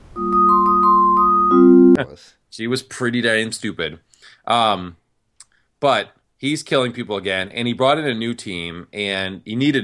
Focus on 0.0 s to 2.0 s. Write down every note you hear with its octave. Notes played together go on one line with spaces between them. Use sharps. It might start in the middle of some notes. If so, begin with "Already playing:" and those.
G3 A#3 F4 D#6
D#6
C6
D#6
C6
D#6
G3 C4 F4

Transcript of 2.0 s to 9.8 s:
was. She was pretty damn stupid. Um, but he's killing people again, and he brought in a new team, and he needed